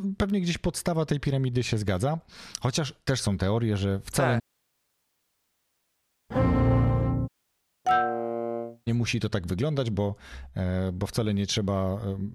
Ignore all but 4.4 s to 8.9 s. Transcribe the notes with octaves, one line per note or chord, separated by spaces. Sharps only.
F1 A#1 D#2 D3 C4
A#2 F#5 E6 G6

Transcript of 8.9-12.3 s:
nie musi to tak wyglądać, bo, e, bo wcale nie trzeba e,